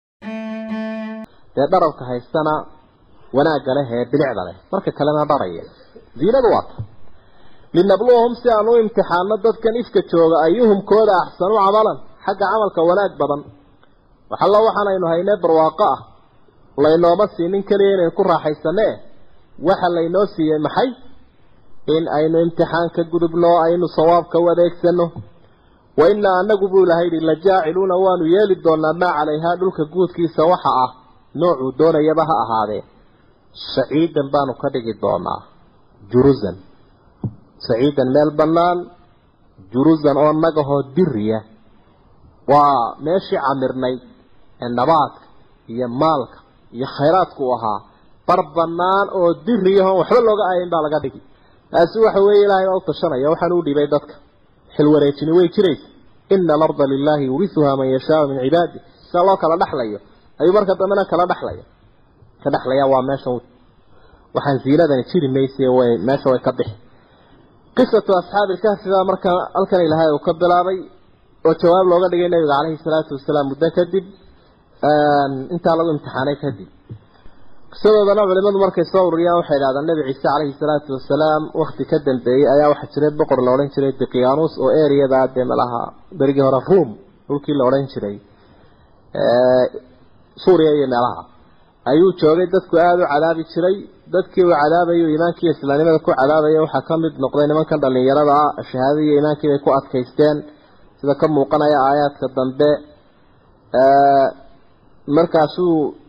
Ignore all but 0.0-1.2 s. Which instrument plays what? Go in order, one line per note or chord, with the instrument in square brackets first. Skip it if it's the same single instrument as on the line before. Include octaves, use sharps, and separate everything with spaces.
[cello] A3
A3